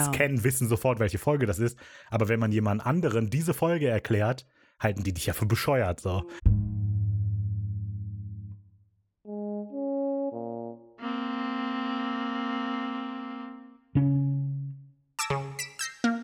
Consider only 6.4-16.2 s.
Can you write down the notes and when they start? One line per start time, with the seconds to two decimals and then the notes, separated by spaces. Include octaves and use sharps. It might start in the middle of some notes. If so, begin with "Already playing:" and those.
6.46 F2 G#2
9.26 G#3
9.73 C#4
10.32 A#2
10.99 A#3 C4
13.95 C#3 C#4
15.19 A5 D6 E6 G#6 A#6
15.30 C#3
15.59 B6 D7 E7
15.79 E6 G6 A#6 C7
16.04 A#3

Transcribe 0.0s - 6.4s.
es kennen, wissen sofort, welche Folge das ist. Aber wenn man jemand anderen diese Folge erklärt, halten die dich ja für bescheuert so.